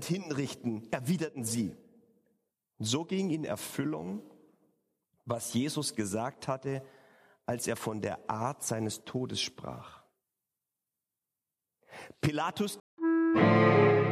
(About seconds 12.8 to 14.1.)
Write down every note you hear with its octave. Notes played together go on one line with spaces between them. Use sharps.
E4
A2 D3 F3
G#4